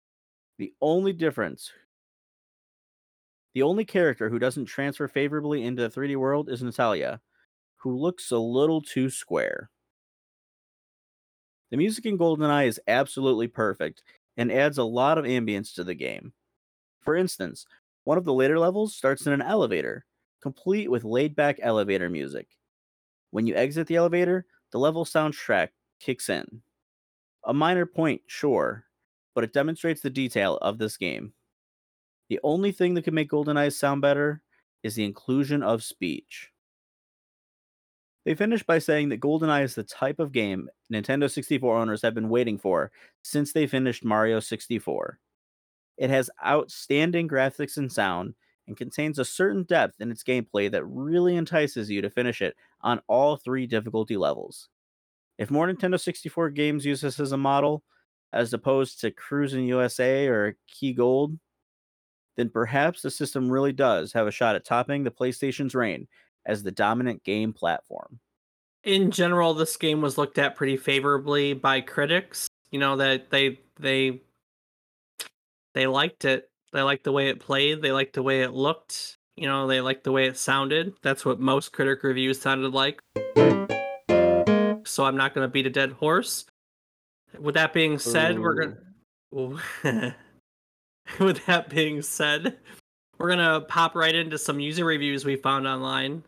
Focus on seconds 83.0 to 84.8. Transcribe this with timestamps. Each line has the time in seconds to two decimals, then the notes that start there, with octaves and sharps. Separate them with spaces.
83.16 C5
83.36 C3 E3 F3 G3 D4 A4
83.50 G3
83.69 C#5 G5
84.09 F2 F3 G3 F4
84.47 G#3 A#3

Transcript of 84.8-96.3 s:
So I'm not going to beat a dead horse. With that being said, Ooh. we're gonna. with that being said, we're gonna pop right into some user reviews we found online.